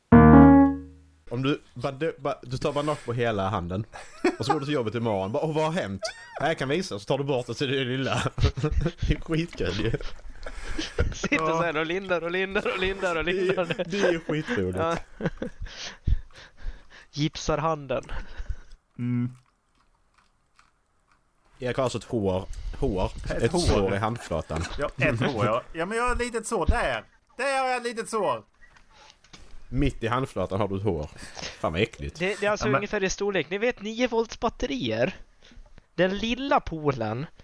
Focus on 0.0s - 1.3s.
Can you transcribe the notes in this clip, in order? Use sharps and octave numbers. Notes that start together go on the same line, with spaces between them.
D#2
C#4